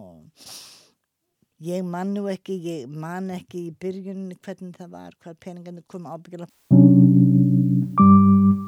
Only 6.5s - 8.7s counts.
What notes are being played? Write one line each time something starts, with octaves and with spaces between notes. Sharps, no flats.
C3 F#3 C#4 D4
G2 G3 D6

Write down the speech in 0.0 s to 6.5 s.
og ég man nú ekki ég man ekki í byrjunni hvernig það var, hvað peningarnir kom ábyggjala